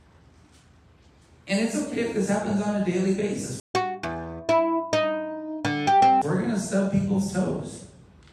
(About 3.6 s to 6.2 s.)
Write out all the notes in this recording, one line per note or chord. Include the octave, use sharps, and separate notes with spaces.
F#4
E2
E4
D#4
D3
G4
C4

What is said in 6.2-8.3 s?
We're going to stub people's toes.